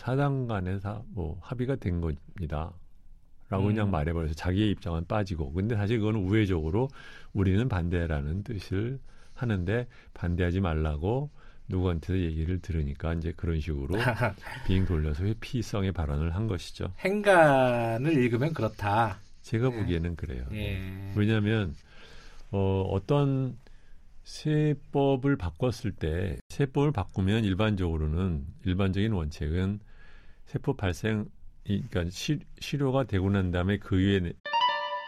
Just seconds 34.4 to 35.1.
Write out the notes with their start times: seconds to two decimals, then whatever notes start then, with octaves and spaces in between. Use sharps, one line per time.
34.46 D5
34.53 A#5
34.61 B5
34.69 D5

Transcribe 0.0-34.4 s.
사당 간에 다뭐 합의가 된 겁니다. 라고 음. 그냥 말해버려서 자기의 입장은 빠지고 근데 사실 그건 우회적으로 우리는 반대라는 뜻을 하는데 반대하지 말라고 누구한테도 얘기를 들으니까 이제 그런 식으로 빙 돌려서 회피성의 발언을 한 것이죠. 행간을 읽으면 그렇다. 제가 네. 보기에는 그래요. 예. 왜냐하면 어, 어떤 세법을 바꿨을 때 세법을 바꾸면 일반적으로는 일반적인 원칙은 세법 발생 이 그러니까 시, 실효가 되고 난 다음에 그 위에